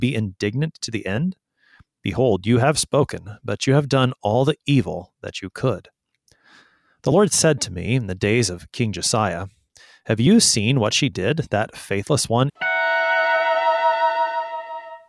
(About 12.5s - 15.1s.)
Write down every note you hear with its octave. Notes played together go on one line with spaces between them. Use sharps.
E5 F#5 A#5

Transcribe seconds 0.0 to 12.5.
be indignant to the end? Behold, you have spoken, but you have done all the evil that you could. The Lord said to me in the days of King Josiah, Have you seen what she did, that faithless one